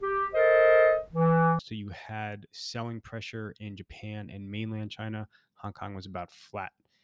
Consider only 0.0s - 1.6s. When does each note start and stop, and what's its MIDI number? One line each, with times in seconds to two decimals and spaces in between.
0.02 0.27 67
0.34 0.96 69
0.34 0.96 70
0.34 0.96 72
0.34 0.96 75
1.14 1.54 52